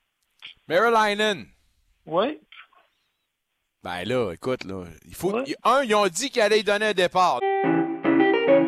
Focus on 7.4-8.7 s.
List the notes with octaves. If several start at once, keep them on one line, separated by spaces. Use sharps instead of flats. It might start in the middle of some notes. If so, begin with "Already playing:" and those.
Already playing: G4
E2 C#3 E3
E2 C#3 E3
G4
A#4
C#3 E3 C#5